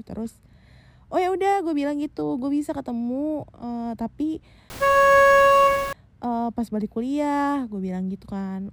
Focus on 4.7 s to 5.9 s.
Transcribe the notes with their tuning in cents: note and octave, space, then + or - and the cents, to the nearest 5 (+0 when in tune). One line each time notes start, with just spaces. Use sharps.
C#5 +0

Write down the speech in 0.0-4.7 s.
Terus oh ya udah gue bilang gitu gue bisa ketemu uh, tapi